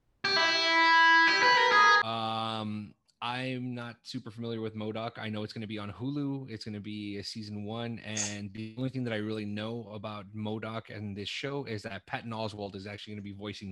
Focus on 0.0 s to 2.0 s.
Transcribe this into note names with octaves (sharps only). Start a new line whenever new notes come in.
G4
E4
G4
B4
A#4
G#4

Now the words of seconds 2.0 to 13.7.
Um, I'm not super familiar with Modok. I know it's going to be on Hulu. It's going to be a season one, and the only thing that I really know about Modok and this show is that Patton Oswalt is actually going to be voicing